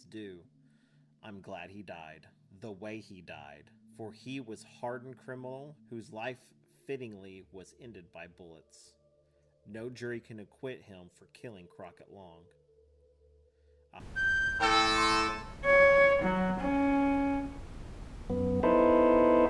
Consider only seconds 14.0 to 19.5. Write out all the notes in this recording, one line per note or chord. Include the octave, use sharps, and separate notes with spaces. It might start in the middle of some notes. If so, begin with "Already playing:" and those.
G6
A2 A4 G5
C6
C#5
F#3
C#4
F#2 B3
B3 D#4 E4 A4 B4 C5